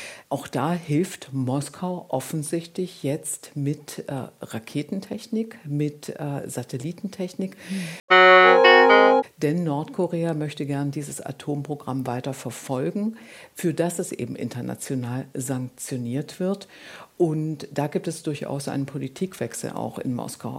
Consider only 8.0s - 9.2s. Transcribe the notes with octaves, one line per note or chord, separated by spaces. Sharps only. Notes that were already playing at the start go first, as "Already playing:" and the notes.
F#3 C#5
C4 A#4 G#5
F#4
G#3